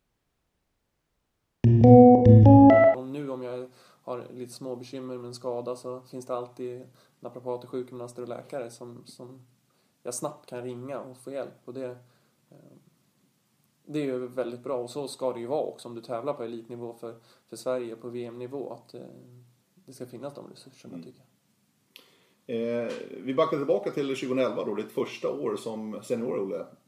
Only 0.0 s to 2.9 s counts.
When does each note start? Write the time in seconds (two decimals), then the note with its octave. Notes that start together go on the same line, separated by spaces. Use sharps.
1.64 A#2
1.84 B3
2.26 A2
2.46 C#4
2.70 E5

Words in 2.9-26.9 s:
Och nu om jag har lite små bekymmer med en skada så finns det alltid naprapater, sjukgymnaster och läkare som, som jag snabbt kan ringa och få hjälp. Och det, eh, det är ju väldigt bra och så ska det ju vara också om du tävlar på elitnivå för, för Sverige på VM-nivå. Att eh, det ska finnas de resurserna mm. tycker jag. Eh, vi backar tillbaka till 2011 då, ditt första år som senior Olle.